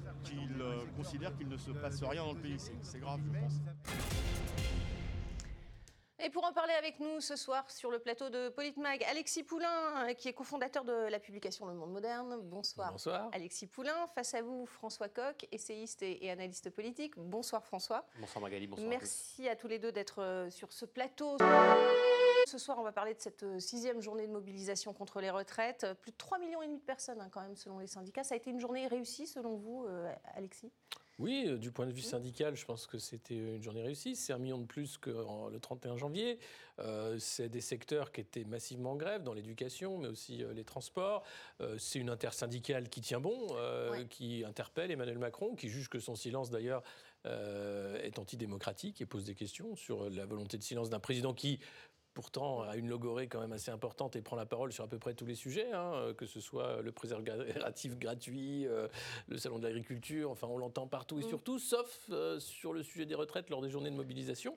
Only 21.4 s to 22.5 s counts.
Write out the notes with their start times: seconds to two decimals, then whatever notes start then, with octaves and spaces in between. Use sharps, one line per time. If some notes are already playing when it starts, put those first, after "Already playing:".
Already playing: F#3 A3 D4 F#4 A4
21.49 B4